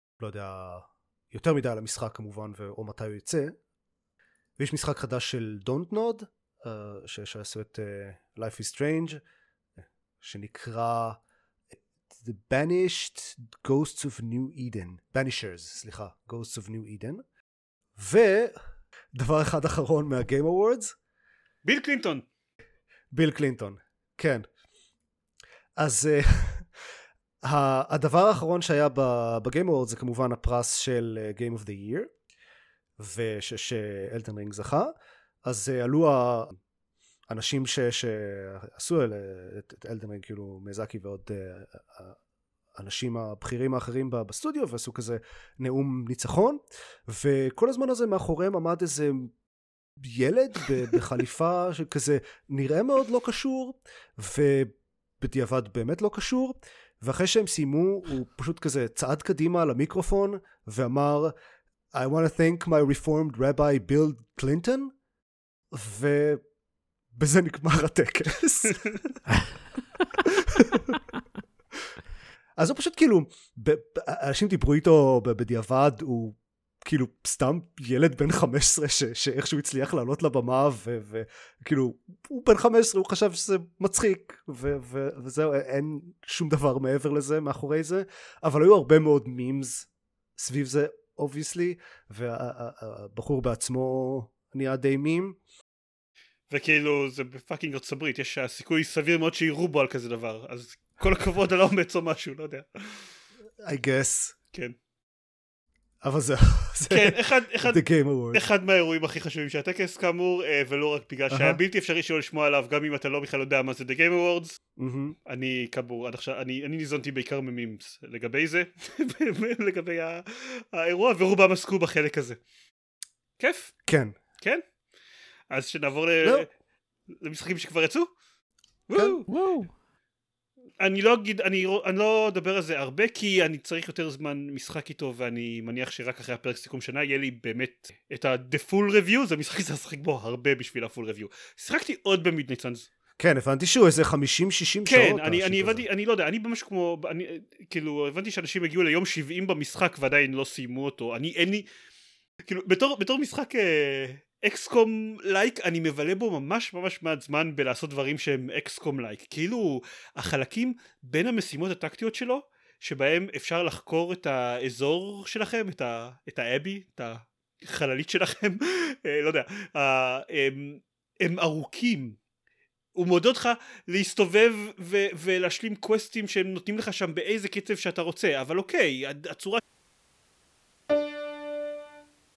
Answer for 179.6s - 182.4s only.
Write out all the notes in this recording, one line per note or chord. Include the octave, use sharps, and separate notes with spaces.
D4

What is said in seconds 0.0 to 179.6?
לא יודע יותר מדי על המשחק כמובן או מתי הוא יצא. ויש משחק חדש של Don't Nod, ש- שעשו את אה, Life is Strange, שנקרא The Banished Ghosts of New Eden, Banishers, סליחה, Ghosts of New Eden. ודבר אחד אחרון מה Game Awards, ביל קלינטון. ביל קלינטון, כן. אז uh, הדבר האחרון שהיה ב Game Awards זה כמובן הפרס של uh, Game of the Year, ושאלטן רינג זכה, אז uh, עלו האנשים ש- שעשו את את אלדן רינג, כאילו מזקי ועוד uh, האנשים הבכירים האחרים בסטודיו, ועשו כזה נאום ניצחון, וכל הזמן הזה מאחוריהם עמד איזה ילד בחליפה שכזה נראה מאוד לא קשור, ובדיעבד באמת לא קשור, ואחרי שהם סיימו הוא פשוט כזה צעד קדימה למיקרופון ואמר I want to thank my reformed rabbi Bill Clinton, ובזה נגמר הטקס. אז הוא פשוט כאילו, אנשים דיברו איתו בדיעבד, הוא כאילו סתם ילד בן 15 ש- שאיכשהו הצליח לעלות לבמה וכאילו הוא בן 15 הוא חשב שזה מצחיק ו- ו- וזהו אין שום דבר מעבר לזה מאחורי זה אבל היו הרבה מאוד memes סביב זה obviously והבחור בעצמו נהיה די מים וכאילו זה ב fucking ארצות הברית יש סיכוי סביר מאוד שיראו בו על כזה דבר אז כל הכבוד על האומץ או משהו לא יודע. I guess. כן. אבל זה... זה כן, אחד, אחד, The Game Awards. אחד מהאירועים הכי חשובים של הטקס כאמור, אה, ולא רק בגלל שהיה אהה. בלתי אפשרי שלא לשמוע עליו, גם אם אתה לא בכלל יודע מה זה The Game Awards. מהמם. אני כאמור עד עכשיו, אני, אני ניזונתי בעיקר ממימס לגבי זה, לגבי האירוע, ורובם עסקו בחלק הזה. כיף, כן. כן? אז שנעבור ל... לא. למשחקים שכבר יצאו? כן. וואו. אני לא אגיד, אני, אני לא אדבר על זה הרבה כי אני צריך יותר זמן משחק איתו ואני מניח שרק אחרי הפרק סיכום שנה יהיה לי באמת את ה-the full review, זה משחק שצריך לשחק בו הרבה בשביל ה-full review. שיחקתי עוד ב Midnight Suns. כן, הבנתי שהוא איזה 50-60 שעות. כן, אני, אני. הבנתי, אני לא יודע, אני משהו כמו, אני, כאילו, הבנתי שאנשים הגיעו ליום 70 במשחק ועדיין לא סיימו אותו, אני, אין לי, כאילו, בתור, בתור משחק XCOM like, אני מבלה בו ממש ממש מעט זמן בלעשות דברים שהם XCOM like, כאילו, החלקים בין המשימות הטקטיות שלו, שבהם אפשר לחקור את האזור שלכם, את, ה, את ה Abbey, את החללית שלכם, אה, לא יודע, הם, הם ארוכים. הוא מעודד אותך להסתובב ו- ולהשלים קווסטים שהם נותנים לך שם באיזה קצב שאתה רוצה אבל אוקיי הצורה